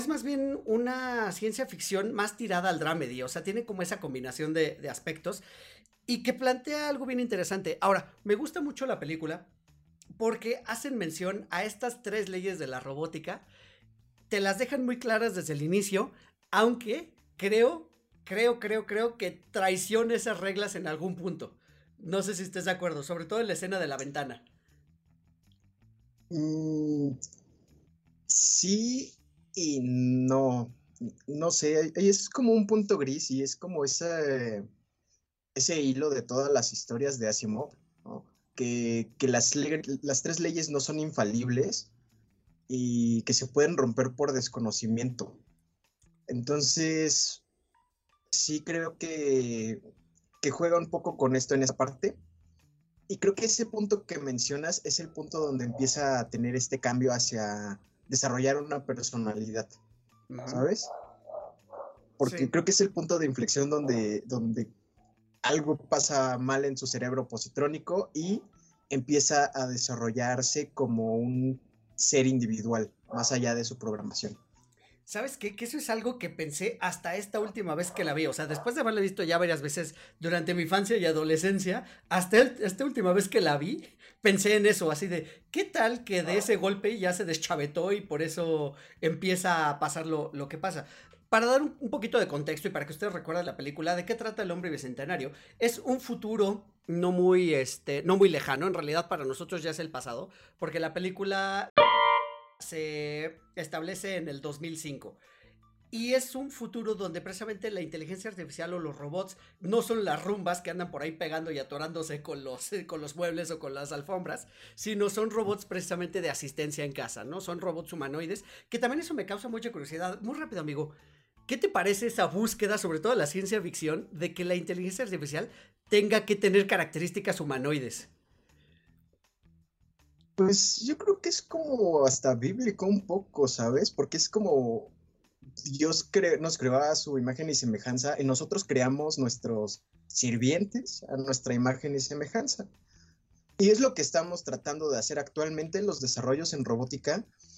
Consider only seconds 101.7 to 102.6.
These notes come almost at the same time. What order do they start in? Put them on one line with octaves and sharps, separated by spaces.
D5 A#4 B5 C6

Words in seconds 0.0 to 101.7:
es más bien una ciencia ficción más tirada al dramedy, o sea, tiene como esa combinación de, de aspectos y que plantea algo bien interesante. Ahora, me gusta mucho la película porque hacen mención a estas tres leyes de la robótica, te las dejan muy claras desde el inicio, aunque creo, creo, creo, creo que traiciona esas reglas en algún punto. No sé si estés de acuerdo, sobre todo en la escena de la ventana. Mm, sí y no. No sé, es como un punto gris y es como ese, ese hilo de todas las historias de Asimov, que, las, las tres leyes no son infalibles y que se pueden romper por desconocimiento. Entonces, sí creo que, que juega un poco con esto en esa parte y creo que ese punto que mencionas es el punto donde empieza a tener este cambio hacia desarrollar una personalidad, ¿sabes? Porque creo que es el punto de inflexión donde, donde algo pasa mal en su cerebro positrónico y empieza a desarrollarse como un ser individual, más allá de su programación. ¿Sabes qué? Que eso es algo que pensé hasta esta última vez que la vi. O sea, después de haberla visto ya varias veces durante mi infancia y adolescencia, hasta esta última vez que la vi, pensé en eso, así de, ¿qué tal que de ese golpe ya se deschavetó y por eso empieza a pasar lo, que pasa? Para dar un, poquito de contexto y para que ustedes recuerden la película, ¿de qué trata el hombre bicentenario? Es un futuro no muy, este, no muy lejano, en realidad para nosotros ya es el pasado, porque la película